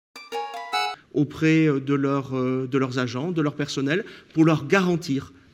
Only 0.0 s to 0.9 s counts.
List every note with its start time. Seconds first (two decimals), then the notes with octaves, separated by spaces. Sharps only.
0.16 D6
0.32 A#4 C#5 G#5
0.54 F5 B5
0.73 G#4 F#5 E6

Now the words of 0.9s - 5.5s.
auprès euh, de, de leurs agents, de leur personnel, pour leur garantir